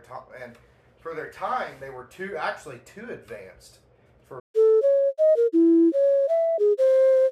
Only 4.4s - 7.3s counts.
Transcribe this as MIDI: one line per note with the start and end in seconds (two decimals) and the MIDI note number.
4.56 4.82 69
4.82 5.08 73
5.19 5.36 75
5.36 5.47 70
5.53 5.91 64
5.93 6.26 73
6.29 6.57 76
6.59 6.73 68
6.78 7.26 72